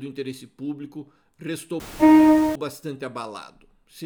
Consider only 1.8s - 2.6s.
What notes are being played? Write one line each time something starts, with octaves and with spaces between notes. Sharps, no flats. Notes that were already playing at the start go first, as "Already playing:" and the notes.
D#4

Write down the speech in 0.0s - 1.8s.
do interesse público restou